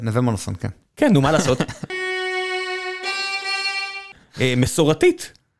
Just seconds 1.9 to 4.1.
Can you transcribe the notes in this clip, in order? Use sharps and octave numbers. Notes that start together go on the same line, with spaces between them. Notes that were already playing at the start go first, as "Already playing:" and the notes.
Already playing: F#4
G4
G4